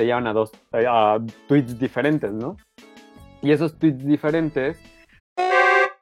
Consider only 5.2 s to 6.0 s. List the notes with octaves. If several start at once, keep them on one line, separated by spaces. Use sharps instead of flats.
F#4
G4 C5 C#5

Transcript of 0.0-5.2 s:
llevan a dos tweets diferentes, ¿no? Y esos tweets diferentes